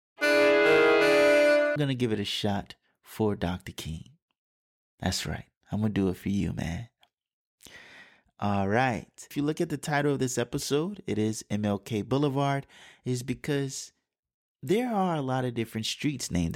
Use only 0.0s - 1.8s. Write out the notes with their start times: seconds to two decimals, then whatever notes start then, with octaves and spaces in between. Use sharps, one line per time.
0.22 D4 E4 G#4
0.65 D#3
1.01 D4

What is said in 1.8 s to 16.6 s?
going to give it a shot for Dr. King. That's right. I'm going to do it for you, man. All right. If you look at the title of this episode, it is MLK Boulevard, is because there are a lot of different streets named